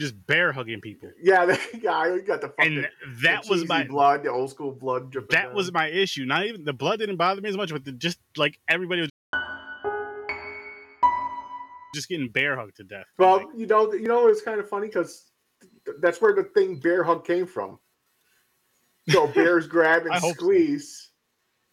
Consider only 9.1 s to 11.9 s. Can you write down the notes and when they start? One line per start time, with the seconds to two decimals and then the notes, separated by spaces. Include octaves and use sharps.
9.33 F#6
9.84 G#4
10.29 C#7
11.03 B5